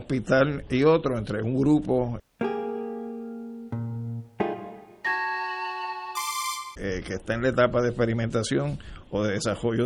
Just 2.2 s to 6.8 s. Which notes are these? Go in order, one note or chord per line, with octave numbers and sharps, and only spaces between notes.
A#3 G4 G#4
A#2
G3 A3 D#4 F4 G#4
F#4 A5 G#6 A#6
C6 D6